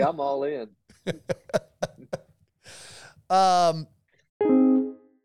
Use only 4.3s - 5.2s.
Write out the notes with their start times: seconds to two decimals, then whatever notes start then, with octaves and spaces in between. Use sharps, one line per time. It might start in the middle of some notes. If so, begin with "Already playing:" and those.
4.41 G#4
4.45 D#4
4.49 C4